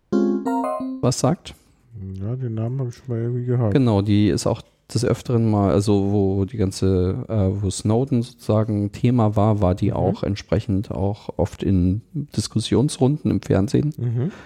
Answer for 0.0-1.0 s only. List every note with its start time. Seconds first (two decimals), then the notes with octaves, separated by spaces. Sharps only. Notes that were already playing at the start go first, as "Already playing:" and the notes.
0.12 G#3 C4 C#4 F4 G4 G#4
0.45 C4 A#4 F5 A#5
0.64 C#5 D#5 E5 F#5 C6
0.80 C4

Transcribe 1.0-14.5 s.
was sagt. Ja, den Namen habe ich schon mal irgendwie gehört. Genau, die ist auch des Öfteren mal, also wo die ganze, äh, wo Snowden sozusagen Thema war, war die mhm. auch entsprechend auch oft in Diskussionsrunden im Fernsehen mhm.